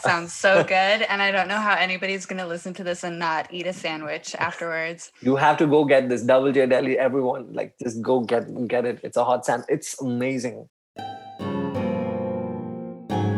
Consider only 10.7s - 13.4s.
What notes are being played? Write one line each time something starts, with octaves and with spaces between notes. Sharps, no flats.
E5 G5
G2 C#3 F3
G2 B2 F3 A#3 C4
G#2 C#3 F3 F#3 G5 G#5